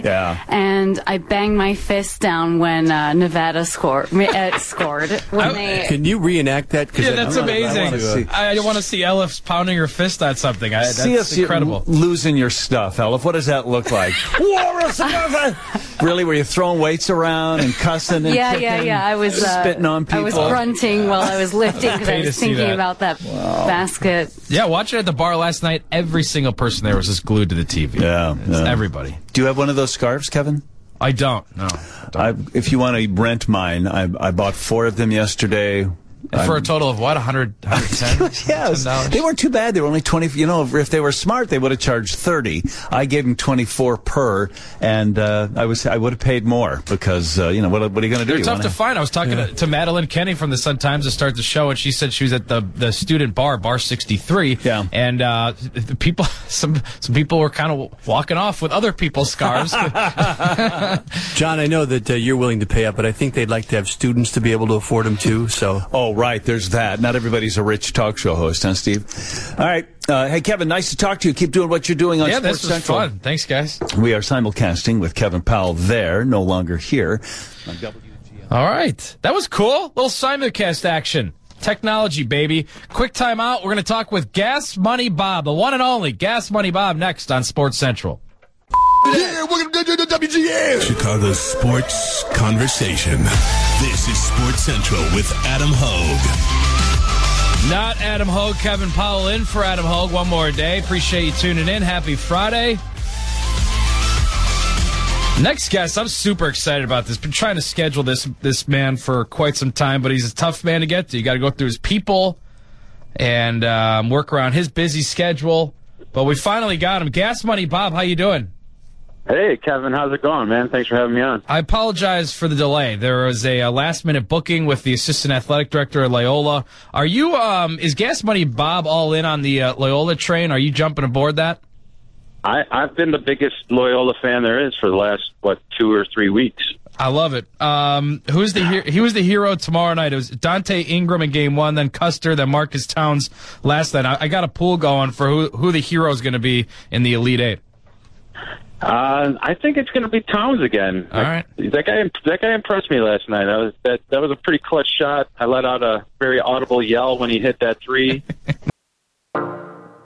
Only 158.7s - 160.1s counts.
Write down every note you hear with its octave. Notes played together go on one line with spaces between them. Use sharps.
A#2 D3 F3